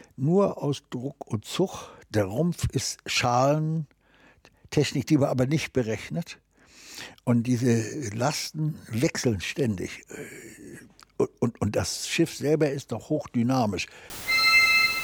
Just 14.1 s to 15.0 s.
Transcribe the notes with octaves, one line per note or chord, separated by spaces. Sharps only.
E6 C7